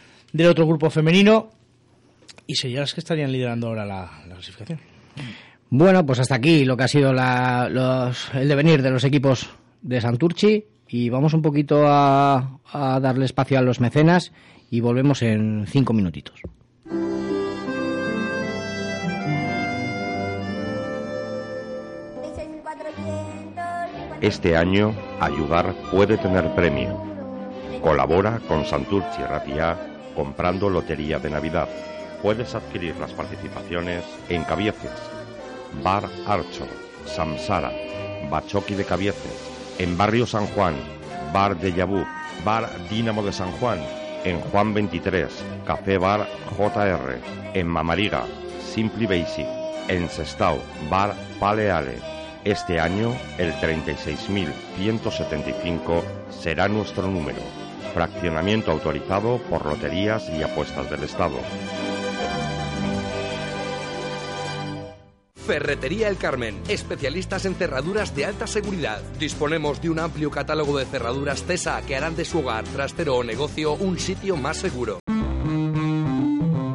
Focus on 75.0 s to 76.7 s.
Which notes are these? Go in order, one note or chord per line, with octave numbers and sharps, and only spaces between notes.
A3
C2
D#3
D#3
C3
D4
E3
C3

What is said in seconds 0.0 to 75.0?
del otro grupo femenino y serían las que estarían liderando ahora la, la clasificación. Bueno, pues hasta aquí lo que ha sido la- los- el devenir de los equipos de Santurchi y vamos un poquito a, a darle espacio a los mecenas y volvemos en cinco minutitos. Este año, ayudar puede tener premio. Colabora con Santurci Ratia comprando Lotería de Navidad. Puedes adquirir las participaciones en Cabieces, Bar Archo, Samsara, Bachoqui de Cabieces, en Barrio San Juan, Bar de Yabú, Bar Dínamo de San Juan, en Juan 23, Café Bar JR, en Mamariga, Simply Basic, en Sestao, Bar Paleale. Este año, el 36.175 será nuestro número. Fraccionamiento autorizado por Loterías y Apuestas del Estado. Ferretería El Carmen, especialistas en cerraduras de alta seguridad. Disponemos de un amplio catálogo de cerraduras CESA que harán de su hogar, trastero o negocio un sitio más seguro.